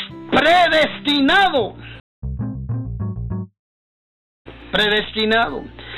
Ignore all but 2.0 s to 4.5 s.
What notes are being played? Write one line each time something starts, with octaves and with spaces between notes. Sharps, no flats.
C2
A#2 G#3 C4
C2
A#2 G#3 C4
A#1
G#2 F#3
A#1
G#2 F#3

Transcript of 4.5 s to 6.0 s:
predestinado.